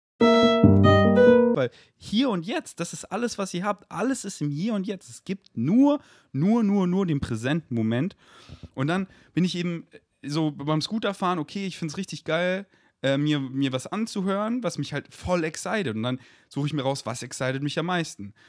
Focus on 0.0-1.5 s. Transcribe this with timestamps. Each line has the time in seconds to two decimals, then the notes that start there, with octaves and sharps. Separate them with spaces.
0.21 A#3 E5
0.43 A#3
0.63 G2
0.84 G3 D#5
1.05 A#3
1.16 B4
1.27 A#3